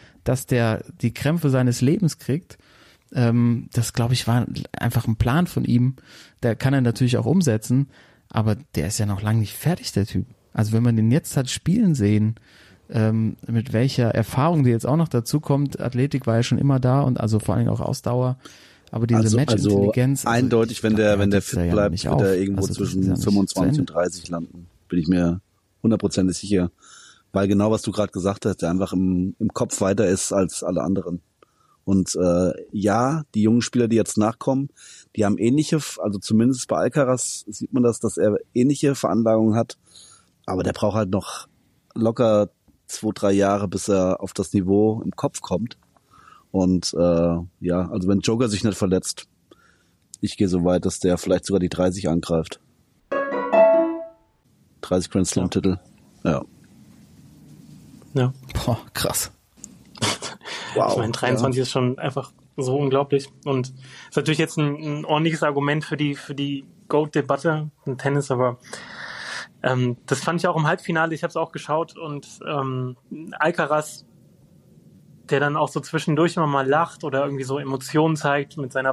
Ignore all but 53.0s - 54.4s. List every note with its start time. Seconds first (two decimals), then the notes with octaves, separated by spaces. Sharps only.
53.12 C#4 C#5
53.32 C#4 B4
53.53 C#4 E5 A5
53.73 E4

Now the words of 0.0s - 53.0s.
dass der die Krämpfe seines Lebens kriegt. Ähm, das, glaube ich, war einfach ein Plan von ihm. Der kann er natürlich auch umsetzen, aber der ist ja noch lange nicht fertig, der Typ. Also wenn man den jetzt hat spielen sehen, ähm, mit welcher Erfahrung, die jetzt auch noch dazu kommt, Athletik war ja schon immer da und also vor allen Dingen auch Ausdauer, aber diese Also, Matchintelligenz. also eindeutig, wenn der, wenn der fit ja bleibt, wird er irgendwo Also zwischen ja nicht zu 25 Ende. und 30 landen. Bin ich mir hundertprozentig sicher. Weil genau was du gerade gesagt hast, der einfach im, im Kopf weiter ist als alle anderen. Und äh, ja, die jungen Spieler, die jetzt nachkommen, die haben ähnliche, also zumindest bei Alcaraz sieht man das, dass er ähnliche Veranlagungen hat. Aber der braucht halt noch locker zwei, drei Jahre, bis er auf das Niveau im Kopf kommt. Und äh, ja, also wenn Joker sich nicht verletzt, ich gehe so weit, dass der vielleicht sogar die 30 angreift.